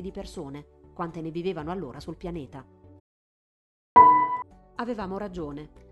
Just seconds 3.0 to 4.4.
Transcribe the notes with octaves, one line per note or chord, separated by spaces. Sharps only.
B5